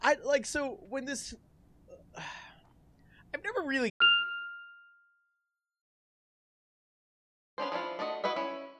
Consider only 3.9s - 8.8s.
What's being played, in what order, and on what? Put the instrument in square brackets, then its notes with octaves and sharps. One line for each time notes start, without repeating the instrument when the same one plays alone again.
[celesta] F6 F7
[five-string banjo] B3 C#4 D4 C5
F3 D4 E4 F4
A3 D4 F#4 D#5
E4 F#4 B4 D#5 E5
C#4 E4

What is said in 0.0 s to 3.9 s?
I like so when this. I've never really